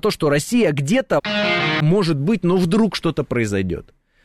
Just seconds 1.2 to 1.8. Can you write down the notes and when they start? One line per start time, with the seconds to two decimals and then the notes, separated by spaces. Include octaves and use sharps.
1.26 G#3
1.43 F3
1.60 D#3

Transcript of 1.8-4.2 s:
может быть, но вдруг что-то произойдет.